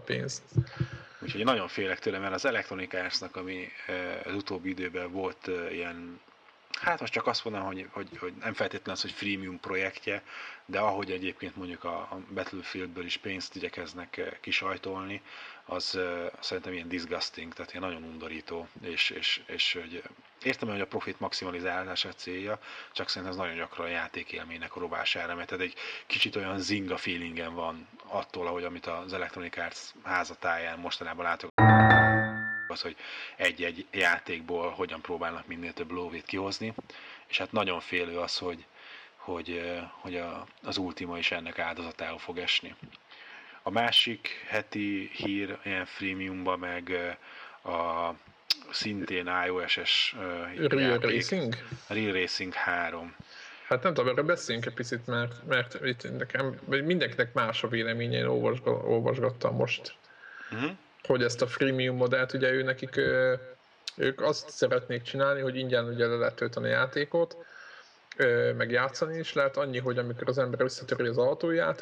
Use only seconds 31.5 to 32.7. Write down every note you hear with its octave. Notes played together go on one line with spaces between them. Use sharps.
A2 A#6
A6
A#6
A6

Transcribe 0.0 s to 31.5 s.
pénzt. Úgyhogy nagyon félek tőle, mert az Electronic Arts-nak, ami eh, az utóbbi időben volt eh, ilyen, hát most csak azt mondom, hogy, hogy, hogy nem feltétlenül az, hogy freemium projektje, de ahogy egyébként mondjuk a, a Battlefieldből is pénzt igyekeznek eh, kisajtolni, az eh, szerintem ilyen disgusting, tehát ilyen nagyon undorító, és, és, és hogy értem, hogy a profit maximalizálása célja, csak szerintem ez nagyon gyakran a játékélménynek a rovására, mert egy kicsit olyan zinga feelingen van attól, ahogy amit az Electronic Arts házatáján mostanában látok,